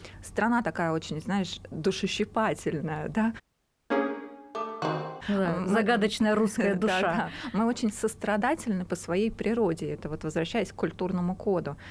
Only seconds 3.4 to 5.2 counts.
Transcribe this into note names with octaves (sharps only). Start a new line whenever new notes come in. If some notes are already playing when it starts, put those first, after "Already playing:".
A#3 C#4 D4 G#4 C#5 G#5
A3 A4 D6
D#3 C4 F#4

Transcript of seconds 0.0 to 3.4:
страна такая очень, знаешь, душещипательная, да?